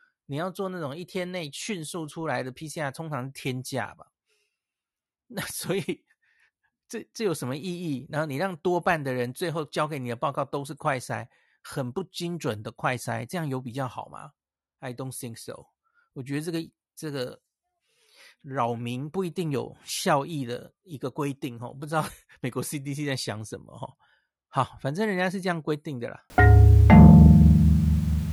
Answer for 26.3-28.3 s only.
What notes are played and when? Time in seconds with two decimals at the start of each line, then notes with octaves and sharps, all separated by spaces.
26.38 D2 G#2 A#6
26.90 D#2 D#3 F3 G3 A3